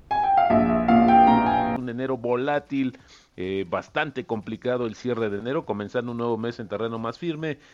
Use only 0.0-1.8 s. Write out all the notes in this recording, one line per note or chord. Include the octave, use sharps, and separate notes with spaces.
G#5
G5
F5
A#1 E5
E5
A#2 F5
G5
A#2 A#5
G#5